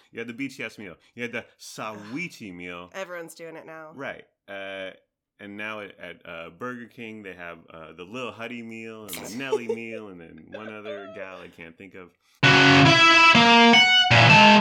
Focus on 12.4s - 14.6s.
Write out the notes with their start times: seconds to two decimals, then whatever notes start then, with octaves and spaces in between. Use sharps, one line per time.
12.43 C#3 F#4
12.86 E4 E5
13.35 A#3
13.73 F#5
14.11 A#2 E3
14.30 G#3 A5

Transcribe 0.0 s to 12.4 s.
You had the BTS meal. You had the Saweetie meal. Everyone's doing it now. Right. Uh, and now at, at uh, Burger King, they have uh, the Lil Huddy meal and the Nelly meal, and then one other gal I can't think of.